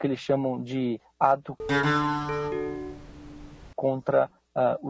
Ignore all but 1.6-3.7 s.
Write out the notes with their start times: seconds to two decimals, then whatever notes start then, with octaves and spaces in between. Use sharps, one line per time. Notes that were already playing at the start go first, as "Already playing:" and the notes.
Already playing: A4
1.69 C#3
1.83 D3
2.29 A4
2.52 F#4